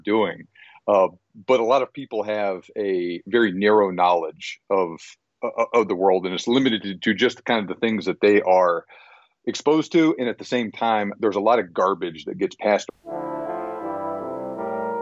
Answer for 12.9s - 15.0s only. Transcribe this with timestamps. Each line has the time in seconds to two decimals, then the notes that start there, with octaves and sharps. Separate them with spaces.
13.07 D2 D3 F3 E4
13.44 A2 F3
13.81 G2 E3 G3
14.18 F2 C3 G3
14.56 A2 G3 A#4